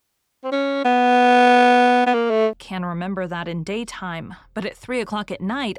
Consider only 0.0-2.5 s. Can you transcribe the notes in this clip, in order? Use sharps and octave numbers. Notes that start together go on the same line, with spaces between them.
C4
C#4
B3
B3
A#3
A3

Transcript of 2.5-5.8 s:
can remember that in daytime, but at three o'clock at night,